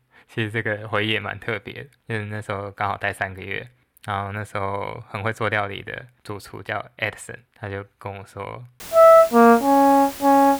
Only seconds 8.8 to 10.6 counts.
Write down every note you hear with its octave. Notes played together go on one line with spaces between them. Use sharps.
E5
A#3
C#4
C#4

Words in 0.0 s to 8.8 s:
其实这个回忆也蛮特别的，因为那时候刚好待三个月，然后那时候很会做料理的主厨叫 Edison，他就跟我说